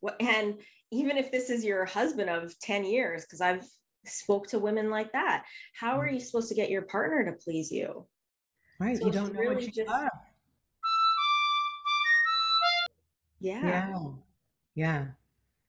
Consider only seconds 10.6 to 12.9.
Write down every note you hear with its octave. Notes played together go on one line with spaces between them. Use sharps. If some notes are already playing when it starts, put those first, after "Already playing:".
E6
D6
D6
A#6
E6
F5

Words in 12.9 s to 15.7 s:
Yeah. Yeah. Yeah.